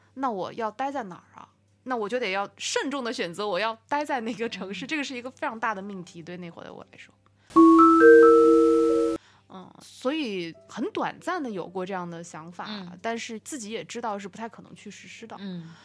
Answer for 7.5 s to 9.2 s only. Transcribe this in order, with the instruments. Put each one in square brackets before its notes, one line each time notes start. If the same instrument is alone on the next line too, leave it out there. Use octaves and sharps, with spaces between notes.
[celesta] E4 C#6
E6
A#4 G6
E6
E4
C#5